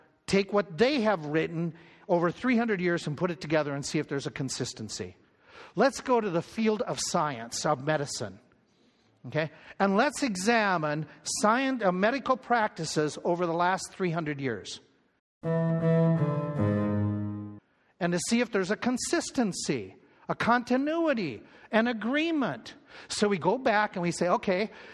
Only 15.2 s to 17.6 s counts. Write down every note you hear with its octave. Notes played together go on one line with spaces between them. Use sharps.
E3
E3
D3
G#2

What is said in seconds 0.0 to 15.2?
take what they have written over 300 years and put it together and see if there's a consistency. Let's go to the field of science, of medicine. Okay? And let's examine science, uh, medical practices over the last 300 years